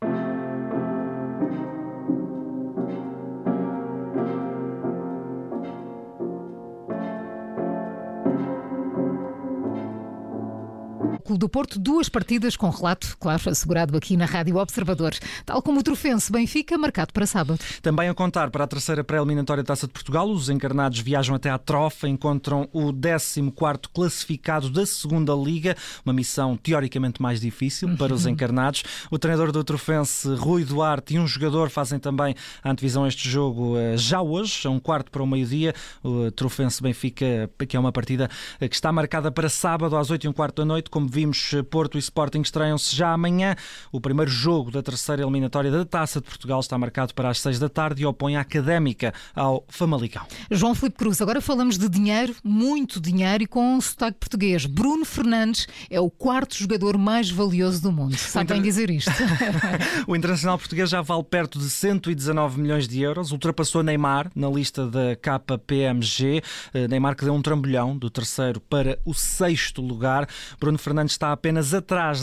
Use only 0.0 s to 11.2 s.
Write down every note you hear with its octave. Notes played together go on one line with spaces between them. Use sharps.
C3 F3 A3
C3 F3 A3
C3 D#3 F#3 C4 D#4
C3 D#3 F#3 C4 D#4
C3 F#3 A#3 C#4
C3 F#3 A#3 C#4
C3 F3 A#3
C3 F3 A#3
F3 A#3 C#4 F4
F3 A#3 C#4 F4
F3 A3 C#4 F4
F3 A3 C#4 F4
C#3 F#3 C4
C#3 F#3 C4
A2 A3 C#4 F4
A2 A3 C#4 F4
A#2 F3 A3 D#4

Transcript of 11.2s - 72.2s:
Clube do Porto, duas partidas com relato, claro, assegurado aqui na Rádio Observador, tal como o Trofense Benfica, marcado para sábado. Também a contar para a terceira pré-eliminatória Taça de Portugal, os encarnados viajam viajam até à Trofa, encontram o 14º classificado da segunda Liga, uma missão teoricamente mais difícil para os encarnados. O treinador do Trofense, Rui Duarte, e um jogador fazem também a antevisão a este jogo eh, já hoje, a um quarto para o meio-dia. O Trofense Benfica, que é uma partida eh, que está marcada para sábado às 8 e um quarto da noite. Como vimos, Porto e Sporting estreiam-se já amanhã. O primeiro jogo da terceira eliminatória da Taça de Portugal está marcado para as 6 da tarde e opõe a Académica ao Famalicão. João Filipe Cruz Cruz, agora falamos de dinheiro, muito dinheiro e com um sotaque português. Bruno Fernandes é o quarto jogador mais valioso do mundo. Sabe inter... bem dizer isto? o internacional português já vale perto de 119 milhões de euros, ultrapassou Neymar na lista da KPMG. Eh, Neymar que deu um trambolhão do terceiro para o sexto lugar. Bruno Fernandes está apenas atrás